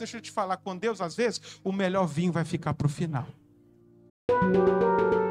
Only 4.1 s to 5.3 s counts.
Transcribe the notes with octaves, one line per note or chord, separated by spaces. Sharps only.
B4
F#3
G4
G4
A#4
A4
A4